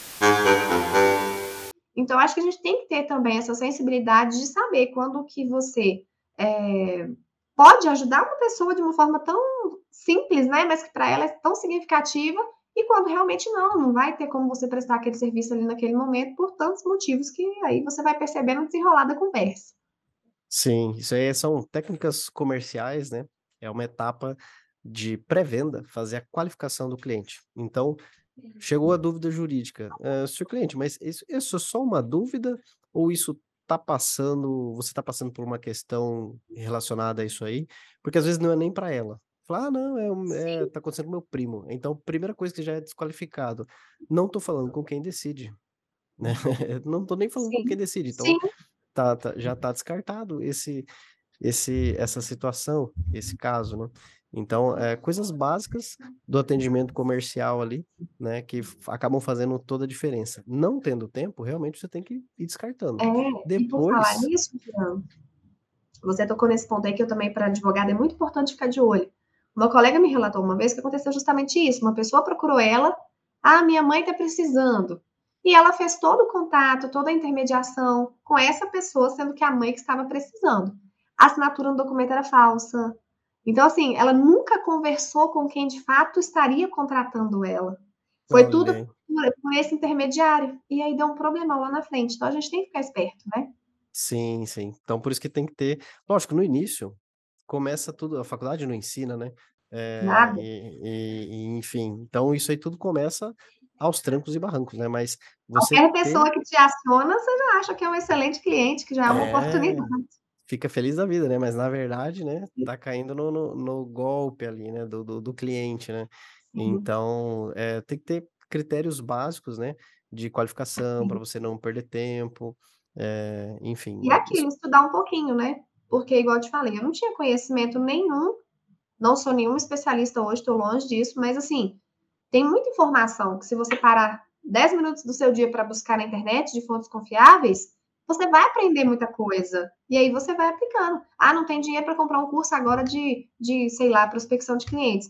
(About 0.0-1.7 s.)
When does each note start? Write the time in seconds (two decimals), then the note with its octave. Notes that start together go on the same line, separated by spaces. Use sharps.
0.22 G#2
0.45 G2
0.70 F2
0.93 G2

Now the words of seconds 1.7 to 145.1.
Então, acho que a gente tem que ter também essa sensibilidade de saber quando que você é, pode ajudar uma pessoa de uma forma tão simples, né, mas que para ela é tão significativa, e quando realmente não, não vai ter como você prestar aquele serviço ali naquele momento por tantos motivos que aí você vai percebendo desenrolar da conversa. Sim, isso aí são técnicas comerciais, né? É uma etapa de pré-venda, fazer a qualificação do cliente. Então, Chegou a dúvida jurídica. Uh, senhor cliente, mas isso, isso é só uma dúvida ou isso está passando, você está passando por uma questão relacionada a isso aí? Porque às vezes não é nem para ela. Fala, ah, não, é, é, tá acontecendo com meu primo. Então, primeira coisa que já é desqualificado. Não tô falando com quem decide. Né? Não tô nem falando Sim. com quem decide. Então, tá, tá, já tá descartado esse, esse, essa situação, esse caso, né? Então, é, coisas básicas do atendimento comercial ali, né, que acabam fazendo toda a diferença. Não tendo tempo, realmente você tem que ir descartando. É, Depois... falar nisso, você tocou nesse ponto aí que eu também, para advogado, é muito importante ficar de olho. Uma colega me relatou uma vez que aconteceu justamente isso. Uma pessoa procurou ela, ah, minha mãe está precisando. E ela fez todo o contato, toda a intermediação com essa pessoa, sendo que a mãe que estava precisando. A assinatura no documento era falsa, então, assim, ela nunca conversou com quem de fato estaria contratando ela. Foi tudo por, por, esse intermediário. E aí deu um problema lá na frente. Então a gente tem que ficar esperto, né? Sim, sim. Então por isso que tem que ter. Lógico, no início, começa tudo. A faculdade não ensina, né? É, Nada. E, e, enfim, então isso aí tudo começa aos trancos e barrancos, né? Mas você. Qualquer pessoa que te aciona, você já acha que é um excelente cliente, que já é uma é... oportunidade fica feliz da vida, né? Mas na verdade, né, tá caindo no, no, no golpe ali, né, do, do, do cliente, né? Então, é, tem que ter critérios básicos, né, de qualificação para você não perder tempo, é, enfim. E aquilo, estudar um pouquinho, né? Porque, igual eu te falei, eu não tinha conhecimento nenhum, não sou nenhum especialista hoje, estou longe disso, mas assim, tem muita informação que se você parar 10 minutos do seu dia para buscar na internet de fontes confiáveis, você vai aprender muita coisa. E aí você vai aplicando. Ah, não tem dinheiro para comprar um curso agora de, de, sei lá, prospecção de clientes.